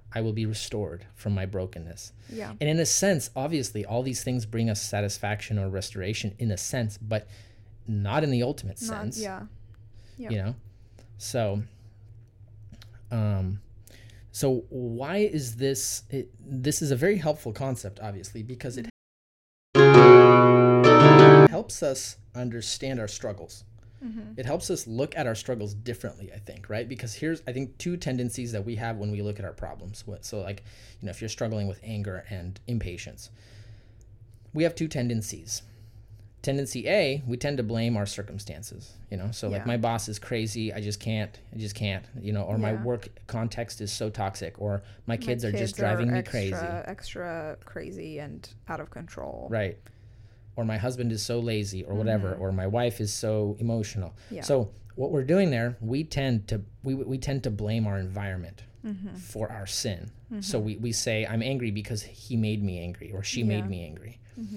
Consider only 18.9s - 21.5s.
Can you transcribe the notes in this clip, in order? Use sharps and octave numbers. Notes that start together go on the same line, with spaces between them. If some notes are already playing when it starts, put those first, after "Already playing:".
C#3 F4 G#4
B2 B3
D#4 A4 D5
D3 G3 D#4 E4
G4 F#5 G#5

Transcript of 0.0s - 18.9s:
I will be restored from my brokenness. Yeah. And in a sense, obviously, all these things bring us satisfaction or restoration in a sense, but not in the ultimate Not, sense. yeah. Yeah. You know? So um so why is this it, this is a very helpful concept obviously because Mm-hmm.